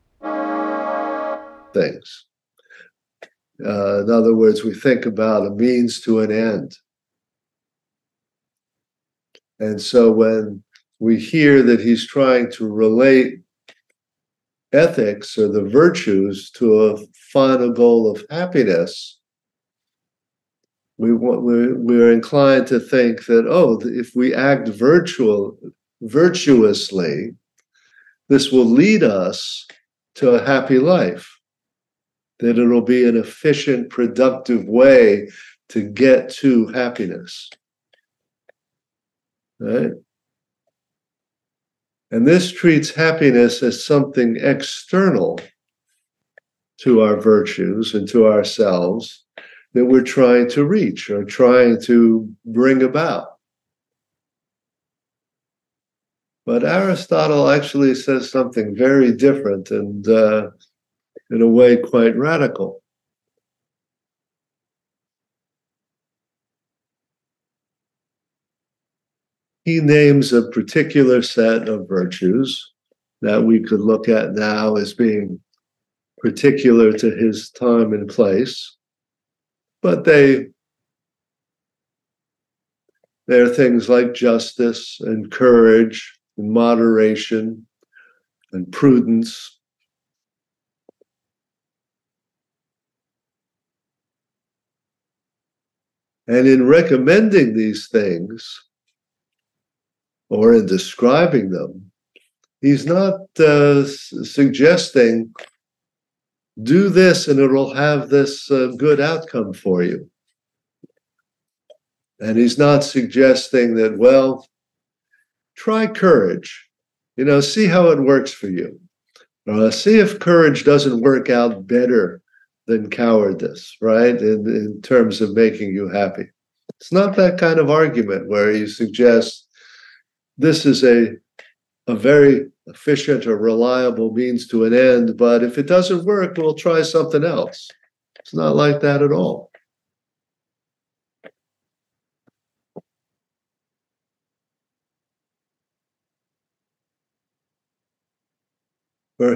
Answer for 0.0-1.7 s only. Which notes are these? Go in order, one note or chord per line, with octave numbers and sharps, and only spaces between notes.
G#3 A#3 C#4 D#4